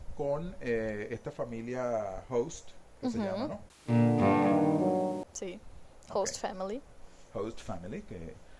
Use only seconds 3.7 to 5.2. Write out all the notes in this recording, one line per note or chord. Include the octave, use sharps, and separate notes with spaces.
A#2 D3
G2
D#3
F#3